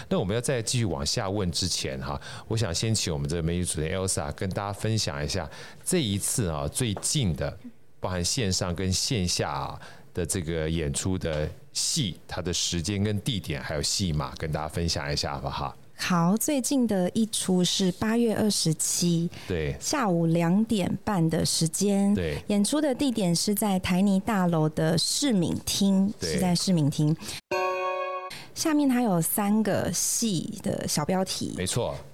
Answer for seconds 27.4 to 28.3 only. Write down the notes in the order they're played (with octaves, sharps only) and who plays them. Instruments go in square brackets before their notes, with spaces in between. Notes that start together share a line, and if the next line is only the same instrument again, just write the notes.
[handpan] F#4 [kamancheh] C#5 [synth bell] D5 A#5 D#7